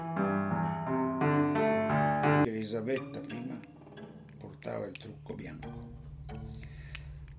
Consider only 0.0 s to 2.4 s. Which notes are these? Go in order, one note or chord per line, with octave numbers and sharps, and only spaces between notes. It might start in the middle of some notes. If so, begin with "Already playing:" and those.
Already playing: E3
G2
E2
C3
D3
A3
D2
D3